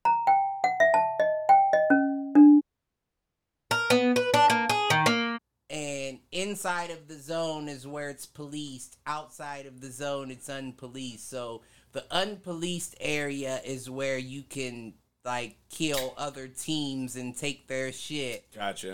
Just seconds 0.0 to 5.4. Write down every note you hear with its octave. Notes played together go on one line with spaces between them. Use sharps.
A#5
G5
F#5
E5
A5
D#5
G5
D#5
C#4
D4
A#4
B3
B4
D4
A#3
G#4
D#3
A#3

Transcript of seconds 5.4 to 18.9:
and inside of the zone is where it's policed outside of the zone it's unpoliced so the unpoliced area is where you can like kill other teams and take their shit Gotcha.